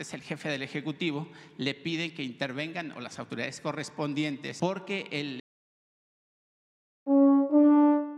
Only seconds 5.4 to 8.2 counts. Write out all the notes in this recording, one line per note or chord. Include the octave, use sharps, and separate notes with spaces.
C#4
D4